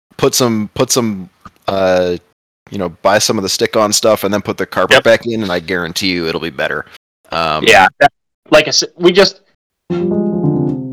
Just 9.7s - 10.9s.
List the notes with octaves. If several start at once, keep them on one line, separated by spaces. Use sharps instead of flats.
F3
G3
G#3
F3
D3
C3